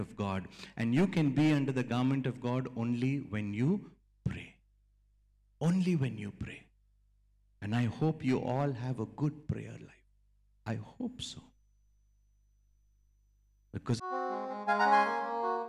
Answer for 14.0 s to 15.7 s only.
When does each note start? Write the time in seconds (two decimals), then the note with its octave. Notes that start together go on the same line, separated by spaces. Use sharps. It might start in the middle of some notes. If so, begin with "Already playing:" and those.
Already playing: F#4
14.11 C4
14.30 G#3
14.49 G#3
14.67 G#3 F5 G#5
14.79 F#5 A#5
14.85 C#4
14.92 G#5 C6
15.05 A#3
15.24 A#3
15.43 F#4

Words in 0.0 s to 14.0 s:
of God. And you can be under the garment of God only when you pray. Only when you pray. And I hope you all have a good prayer life. I hope so. Because